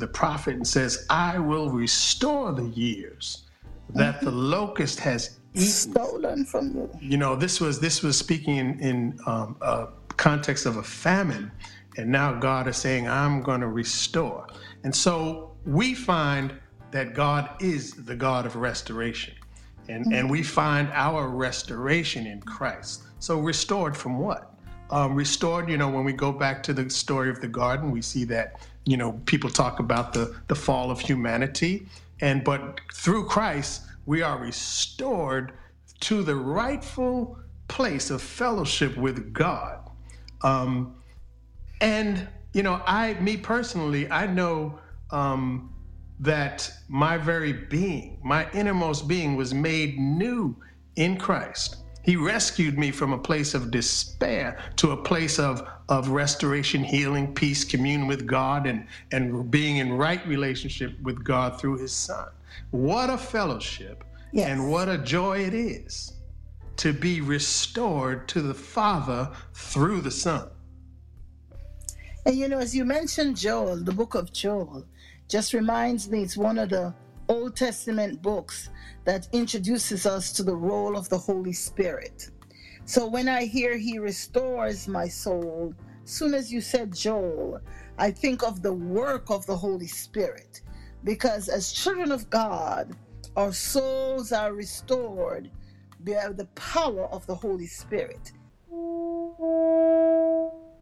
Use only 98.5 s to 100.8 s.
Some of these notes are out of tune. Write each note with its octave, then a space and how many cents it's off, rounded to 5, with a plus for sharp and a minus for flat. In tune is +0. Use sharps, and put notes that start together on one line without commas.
E4 +40
E4 -20